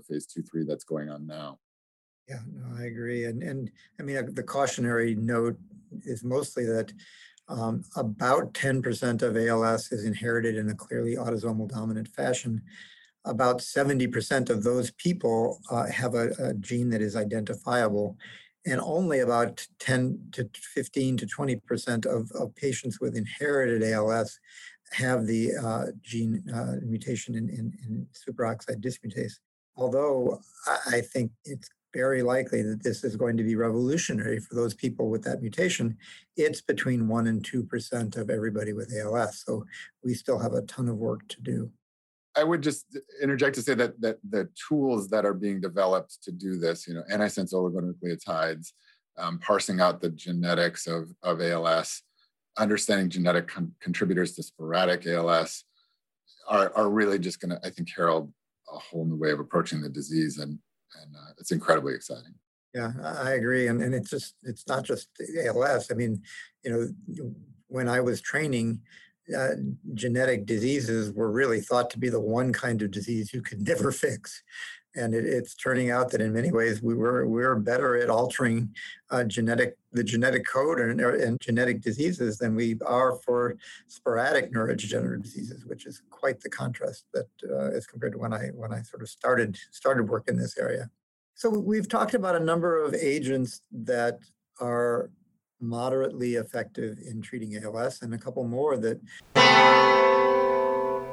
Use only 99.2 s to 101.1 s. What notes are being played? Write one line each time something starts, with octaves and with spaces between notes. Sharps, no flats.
C3 A3 B3